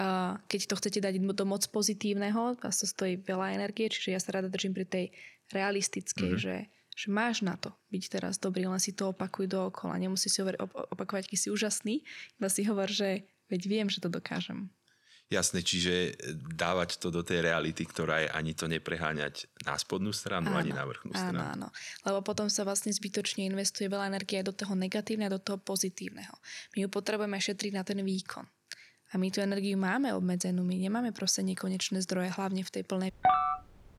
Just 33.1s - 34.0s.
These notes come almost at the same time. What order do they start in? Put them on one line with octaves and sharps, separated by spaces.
F#5 D6 E6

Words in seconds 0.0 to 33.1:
keď to chcete dať do moc pozitívneho, vás to stojí veľa energie, čiže ja sa rada držím pri tej realistickej, mm-hmm. že, že máš na to byť teraz dobrý, len si to opakuj dookola. Nemusíš si opakovať, keď si úžasný, iba si hovor, že veď viem, že to dokážem. Jasné, čiže dávať to do tej reality, ktorá je ani to nepreháňať na spodnú stranu, áno, ani na vrchnú stranu. Áno, áno. Lebo potom sa vlastne zbytočne investuje veľa energie do toho negatívneho, do toho pozitívneho. My ju potrebujeme šetriť na ten výkon. A my tú energiu máme obmedzenú, my nemáme proste nekonečné zdroje, hlavne v tej plnej